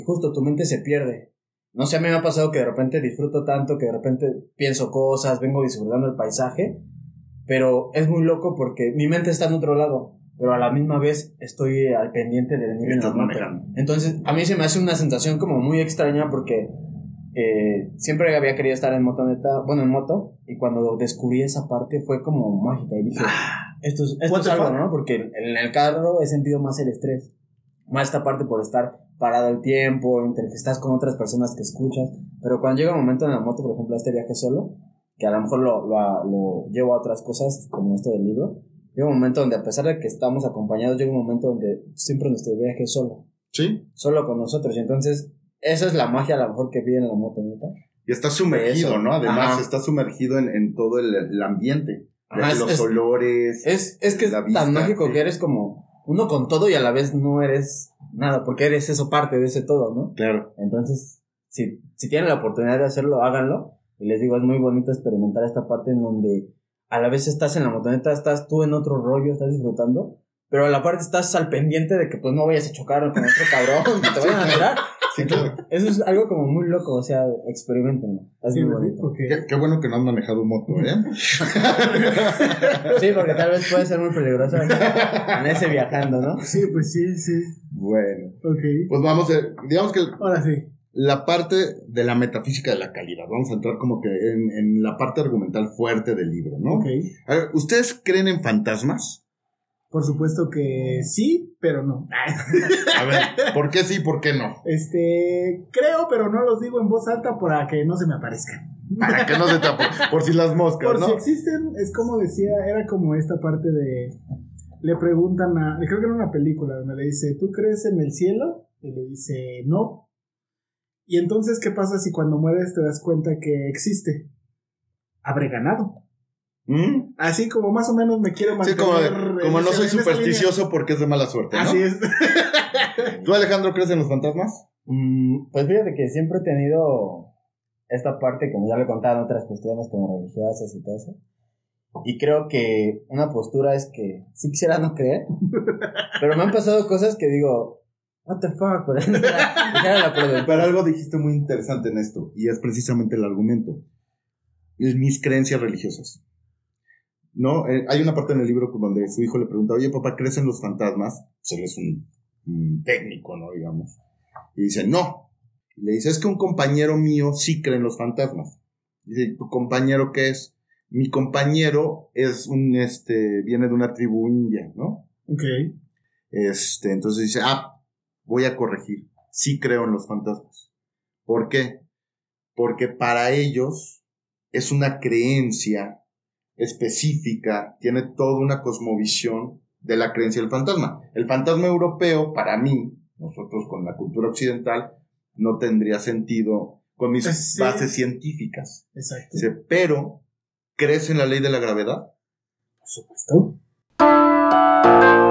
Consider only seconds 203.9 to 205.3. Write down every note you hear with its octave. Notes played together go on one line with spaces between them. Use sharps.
D4 E4
F#5
A#2 F3
C5